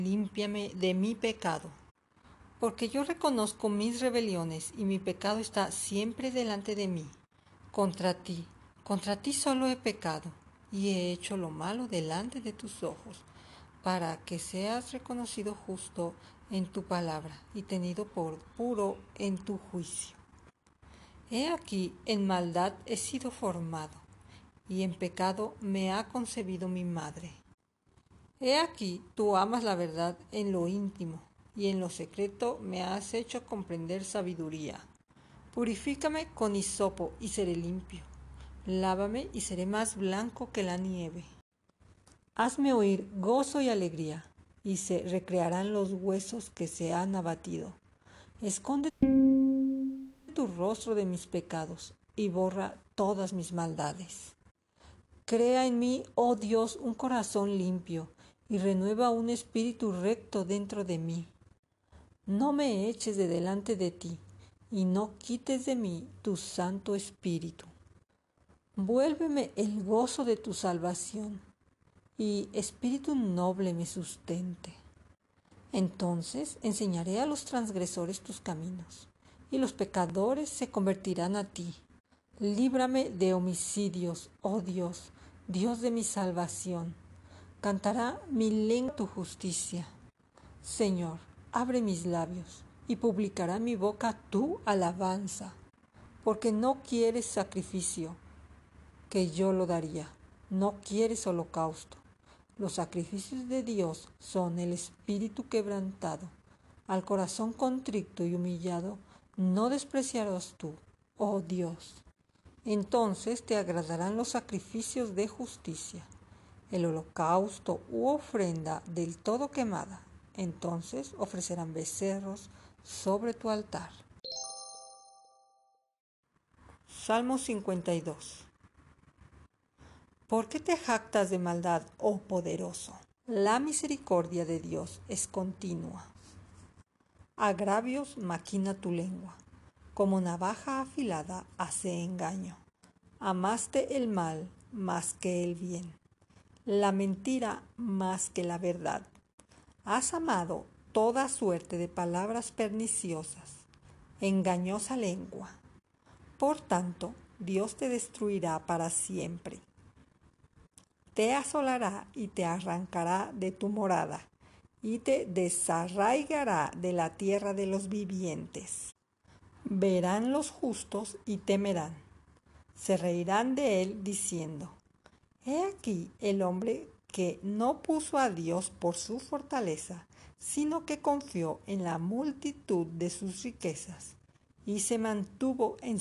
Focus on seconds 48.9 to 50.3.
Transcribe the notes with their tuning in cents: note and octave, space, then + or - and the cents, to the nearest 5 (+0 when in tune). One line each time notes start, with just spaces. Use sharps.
C4 +35